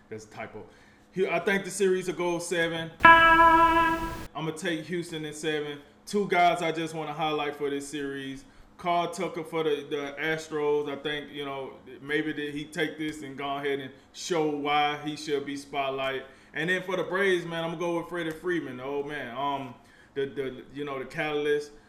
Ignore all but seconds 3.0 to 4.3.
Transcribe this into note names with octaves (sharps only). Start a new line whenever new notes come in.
E4